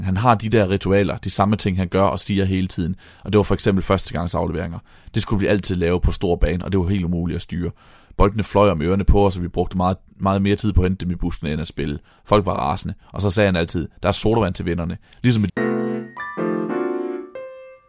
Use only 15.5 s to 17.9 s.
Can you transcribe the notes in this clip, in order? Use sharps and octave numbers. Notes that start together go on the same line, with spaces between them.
C3 A3 B3 F4 A#6
B5 D6 A6
D#3 F3 A3 G4 C5
A#3 C4 D4 F4 F#4
C5